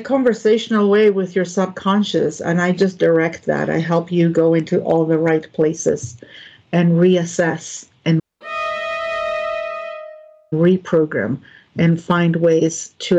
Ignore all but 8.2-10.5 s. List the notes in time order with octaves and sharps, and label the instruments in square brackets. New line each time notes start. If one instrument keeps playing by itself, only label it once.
[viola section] D#5 E5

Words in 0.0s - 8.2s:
conversational way with your subconscious. And I just direct that. I help you go into all the right places and reassess and